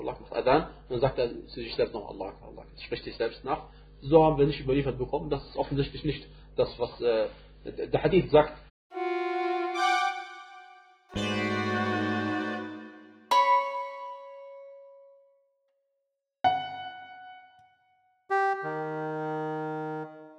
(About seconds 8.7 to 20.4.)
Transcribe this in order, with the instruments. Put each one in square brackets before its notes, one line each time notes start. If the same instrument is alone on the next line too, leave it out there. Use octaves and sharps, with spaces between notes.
[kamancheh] F4 F#4
[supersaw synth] F#5 G5 D6
[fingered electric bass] G#2 [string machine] A3 D#4 [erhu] F#4 [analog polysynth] B4 C5 D5
[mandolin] C#5 B5 C#6
[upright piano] F#5
[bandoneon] G4
D#3